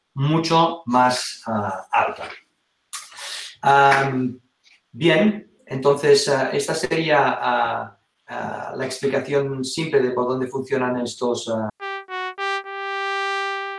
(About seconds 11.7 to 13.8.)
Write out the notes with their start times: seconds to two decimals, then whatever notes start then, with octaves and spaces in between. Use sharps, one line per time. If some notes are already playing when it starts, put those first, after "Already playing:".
11.81 G4
12.09 F#4
12.38 G4
12.66 G4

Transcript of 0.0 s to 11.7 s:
mucho más ah, alta. bien, entonces, eh, esta sería eh, la explicación simple de por dónde funcionan estos,